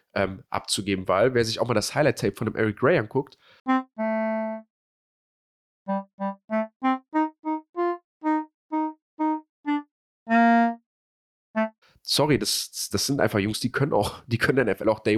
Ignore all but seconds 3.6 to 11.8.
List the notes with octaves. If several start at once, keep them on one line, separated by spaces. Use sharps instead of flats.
C4
A3
G3
G3
A3
C4
D#4
D#4
F4
D#4
D#4
D#4
D4
A#3
A3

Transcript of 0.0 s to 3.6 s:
ähm, abzugeben, weil wer sich auch mal das Highlight-Tape von dem Eric Gray anguckt,